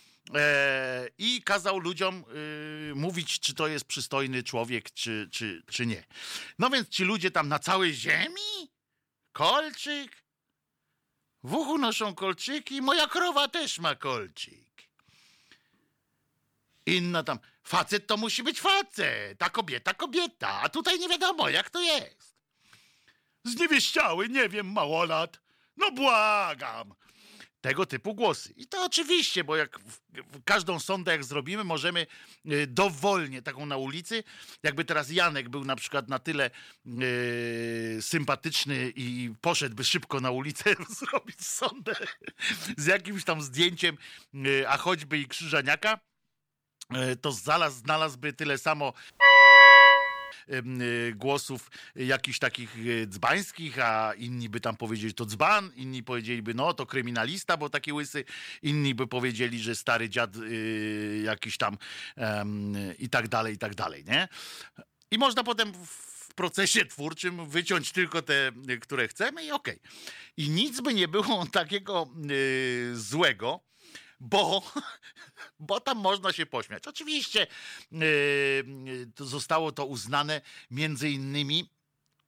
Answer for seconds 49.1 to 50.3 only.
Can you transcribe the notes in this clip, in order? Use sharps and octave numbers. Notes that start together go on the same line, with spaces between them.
C#5 B5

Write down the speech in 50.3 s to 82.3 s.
e, głosów jakichś takich e, dzbańskich, a inni by tam powiedzieli to dzban, inni powiedzieliby no to kryminalista, bo taki łysy, inni by powiedzieli, że stary dziad jakiś tam i tak dalej, i tak dalej, nie? I można potem w procesie twórczym wyciąć tylko te, które chcemy i okej. Okay. I nic by nie było takiego złego, bo, bo tam można się pośmiać. Oczywiście yy, zostało to uznane między innymi,